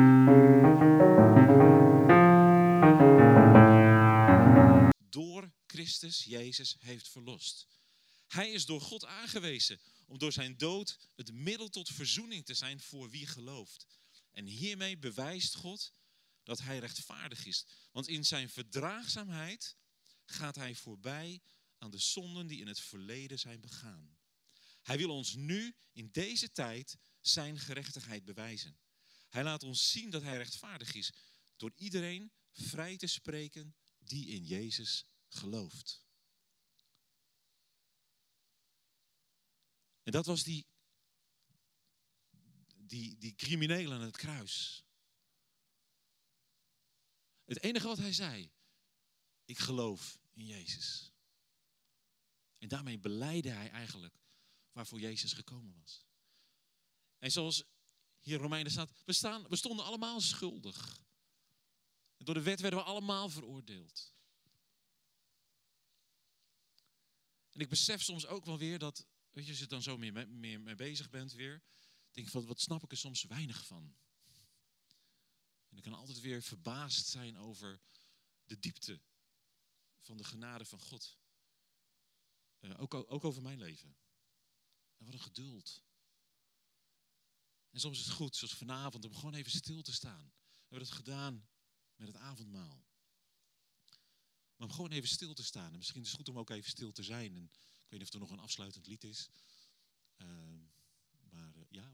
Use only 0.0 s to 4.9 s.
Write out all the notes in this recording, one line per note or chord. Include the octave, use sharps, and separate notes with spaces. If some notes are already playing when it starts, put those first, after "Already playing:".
Already playing: C3
C#3
D#3
D#3
F#3
A2
C3
C#3
D#3
F3
D#3
C#3
A#2
A2
A2
F#2
A#2
C3
F#2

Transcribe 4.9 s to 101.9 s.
door Christus Jezus heeft verlost. Hij is door God aangewezen om door zijn dood het middel tot verzoening te zijn voor wie gelooft. En hiermee bewijst God dat Hij rechtvaardig is. Want in zijn verdraagzaamheid gaat Hij voorbij aan de zonden die in het verleden zijn begaan. Hij wil ons nu in deze tijd zijn gerechtigheid bewijzen. Hij laat ons zien dat Hij rechtvaardig is door iedereen vrij te spreken die in Jezus gelooft. En dat was die, die, die crimineel aan het kruis. Het enige wat hij zei, ik geloof in Jezus. En daarmee beleidde hij eigenlijk waarvoor Jezus gekomen was. En zoals hier in Romeinen staat, we, staan, we stonden allemaal schuldig. En door de wet werden we allemaal veroordeeld. En ik besef soms ook wel weer dat, weet je, als je er dan zo meer, meer mee bezig bent weer, denk ik van, wat snap ik er soms weinig van. En ik kan altijd weer verbaasd zijn over de diepte van de genade van God. Uh, ook, ook over mijn leven. En wat een geduld. En soms is het goed, zoals vanavond, om gewoon even stil te staan. We hebben dat gedaan met het avondmaal. Maar om gewoon even stil te staan. En misschien is het goed om ook even stil te zijn. En ik weet niet of er nog een afsluitend lied is. Uh, maar uh, ja,